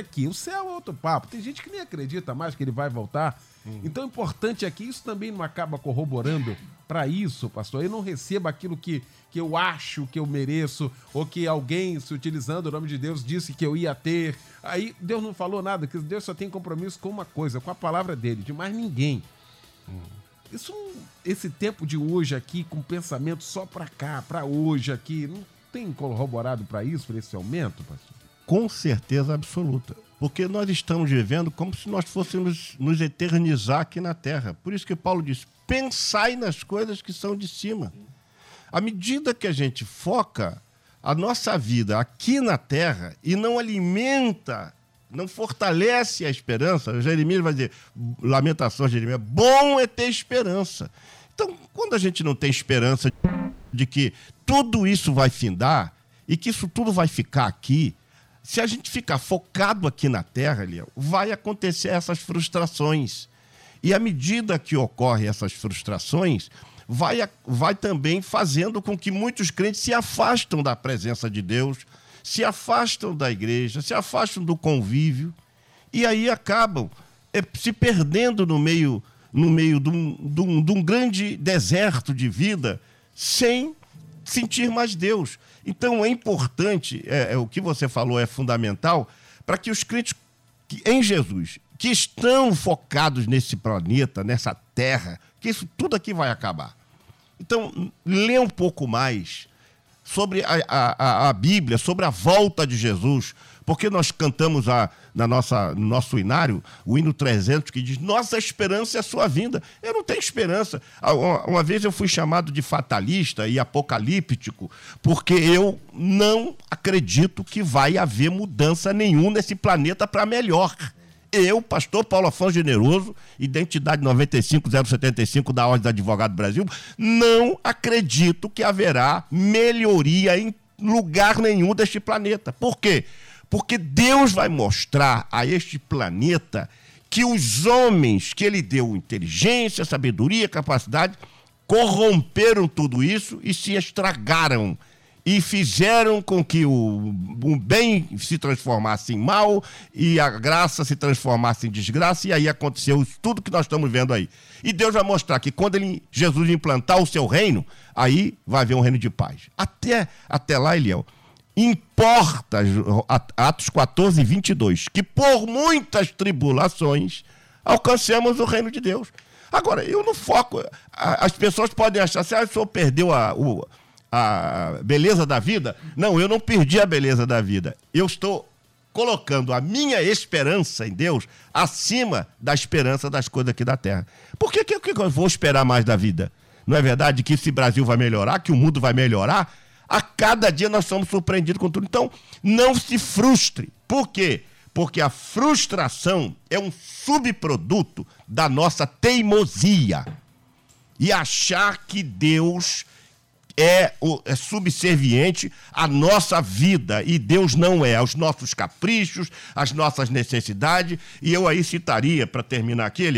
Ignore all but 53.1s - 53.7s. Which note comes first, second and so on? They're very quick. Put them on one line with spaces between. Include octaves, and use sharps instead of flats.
F3 G3 C4